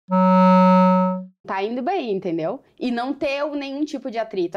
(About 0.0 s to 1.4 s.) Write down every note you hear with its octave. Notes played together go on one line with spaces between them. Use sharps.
F#3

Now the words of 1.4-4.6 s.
tá indo bem, entendeu? E não ter nenhum tipo de atrito.